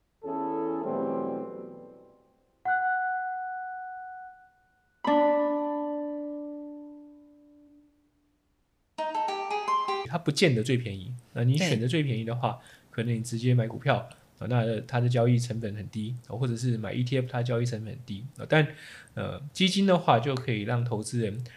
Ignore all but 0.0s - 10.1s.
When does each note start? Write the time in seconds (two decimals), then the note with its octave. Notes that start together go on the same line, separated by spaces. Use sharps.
0.24 E2 C#4 E4 G#4 A4
0.83 B2 E3 F#3 G3 A3 C4
2.65 F#5 F#6
5.04 D4 B5
8.98 D#4
9.15 A4
9.28 G4
9.50 G#4
9.68 C6
9.88 G4